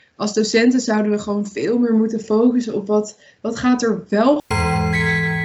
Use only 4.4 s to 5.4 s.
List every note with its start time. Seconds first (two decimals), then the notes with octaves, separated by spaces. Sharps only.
4.50 E2 G#2 E3 A#5 C7
4.93 G#6 B6 C#7